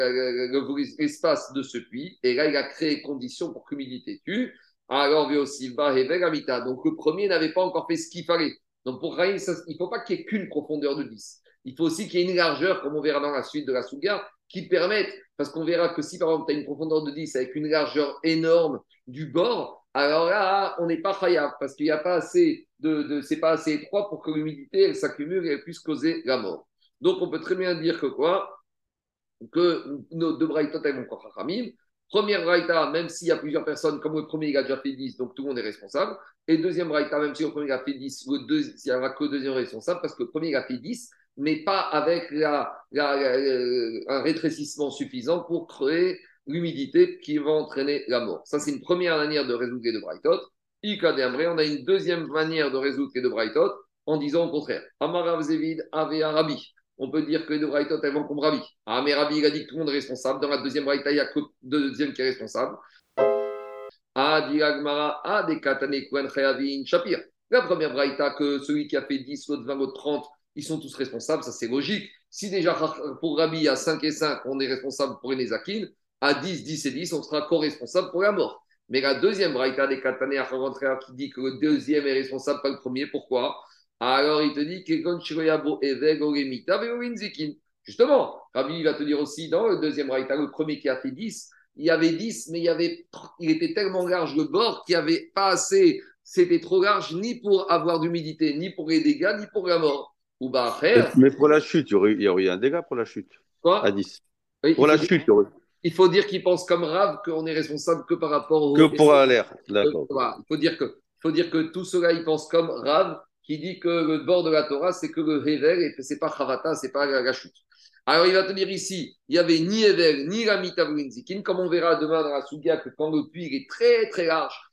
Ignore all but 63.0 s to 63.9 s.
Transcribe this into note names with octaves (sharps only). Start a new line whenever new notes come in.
G#4 C5 E5